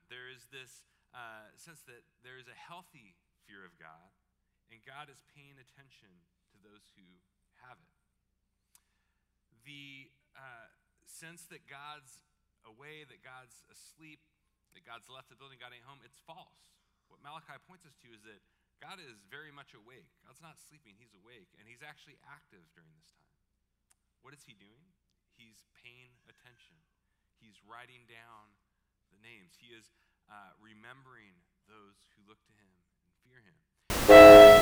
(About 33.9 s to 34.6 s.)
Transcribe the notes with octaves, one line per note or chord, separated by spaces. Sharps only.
G#2 E5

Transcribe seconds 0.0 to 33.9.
There is this uh, sense that there is a healthy fear of God, and God is paying attention to those who have it. The uh, sense that God's away, that God's asleep, that God's left the building, God ain't home, it's false. What Malachi points us to is that God is very much awake. God's not sleeping, He's awake, and He's actually active during this time. What is He doing? He's paying attention, He's writing down the names, He is uh, remembering those who look to Him and fear Him.